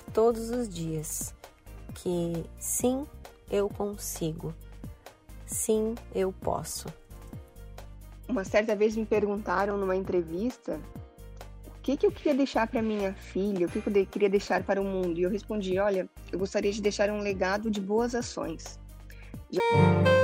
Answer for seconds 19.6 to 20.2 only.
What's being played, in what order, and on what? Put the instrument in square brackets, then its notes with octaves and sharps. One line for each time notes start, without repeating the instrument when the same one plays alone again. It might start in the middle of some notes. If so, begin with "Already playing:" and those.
Already playing: [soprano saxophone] A#4
[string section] G2 D3 F3
[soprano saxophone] C5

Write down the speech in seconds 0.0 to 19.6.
todos os dias que sim, eu consigo, sim, eu posso. Uma certa vez me perguntaram numa entrevista que, que eu queria deixar para minha filha, o que, que eu queria deixar para o mundo. E eu respondi: olha, eu gostaria de deixar um legado de boas ações, de